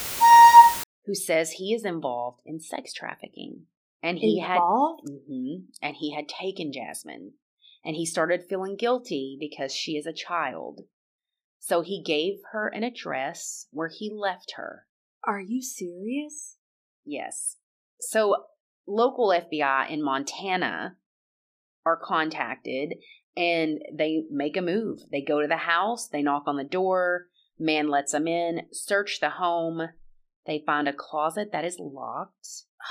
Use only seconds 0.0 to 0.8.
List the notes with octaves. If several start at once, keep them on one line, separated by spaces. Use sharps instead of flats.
A#5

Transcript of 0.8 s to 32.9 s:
who says he is involved in sex trafficking and he had Involved? hmm And he had taken Jasmine. And he started feeling guilty because she is a child. So he gave her an address where he left her. Are you serious? Yes. So local FBI in Montana are contacted and they make a move. They go to the house, they knock on the door, man lets them in, search the home. They find a closet that is locked,